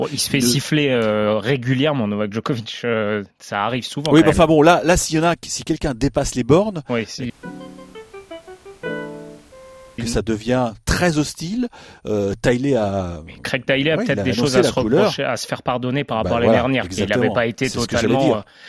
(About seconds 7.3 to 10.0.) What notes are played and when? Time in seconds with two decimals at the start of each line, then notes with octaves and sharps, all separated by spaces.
7.43 D3 F#3 C4 B4
7.60 C5
7.78 C5
7.95 A4
8.14 G4
8.31 E4
8.47 F#4
8.65 G4
8.83 E3 A3 D4 B4
9.52 C5